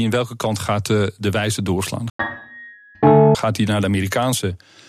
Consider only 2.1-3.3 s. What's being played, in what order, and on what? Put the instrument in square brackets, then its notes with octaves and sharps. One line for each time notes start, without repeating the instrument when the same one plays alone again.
[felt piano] G#6 A#6
[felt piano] D3 G#5 [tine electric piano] A3 A4